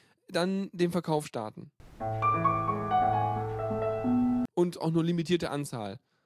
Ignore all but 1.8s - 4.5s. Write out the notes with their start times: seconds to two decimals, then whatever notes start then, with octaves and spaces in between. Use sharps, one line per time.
2.00 A2
2.22 D6
2.34 E3
2.44 C#6
2.68 G#3 C#6
2.91 F#5
3.02 A2
3.13 G#5
3.36 A3
3.59 E5
3.70 A3
3.82 E5
4.04 B2